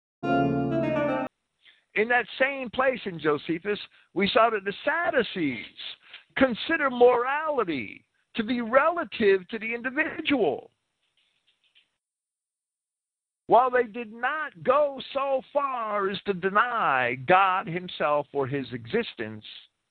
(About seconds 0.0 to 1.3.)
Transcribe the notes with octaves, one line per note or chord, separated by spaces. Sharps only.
D#2 C#3 F3 A3 C#4 F4
E4
D#4
D4
C4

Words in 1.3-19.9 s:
In that same place in Josephus, we saw that the Sadducees consider morality to be relative to the individual. While they did not go so far as to deny God Himself or His existence,